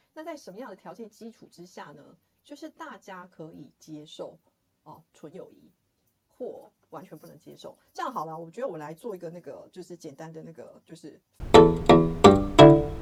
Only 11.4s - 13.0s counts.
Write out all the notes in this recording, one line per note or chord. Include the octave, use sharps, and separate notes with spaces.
E2 A4
E2
G2 G4
D3 E4